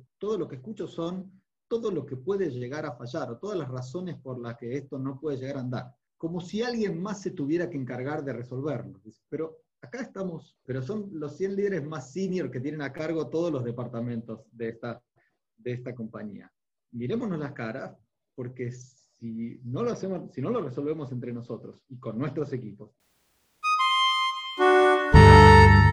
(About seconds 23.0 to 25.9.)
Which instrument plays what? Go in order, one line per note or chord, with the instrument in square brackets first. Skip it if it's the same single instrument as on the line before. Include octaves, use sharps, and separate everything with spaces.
[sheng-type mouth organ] D#6
C6
D4 F#4
[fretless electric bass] D2 G2 [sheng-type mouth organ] A4 A#5